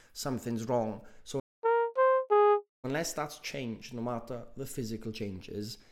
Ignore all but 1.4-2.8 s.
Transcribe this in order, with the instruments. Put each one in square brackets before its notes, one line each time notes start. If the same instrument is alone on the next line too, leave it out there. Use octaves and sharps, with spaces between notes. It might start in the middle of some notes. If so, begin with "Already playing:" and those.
[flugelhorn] A#4
C5
G#4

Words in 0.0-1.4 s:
something's wrong. So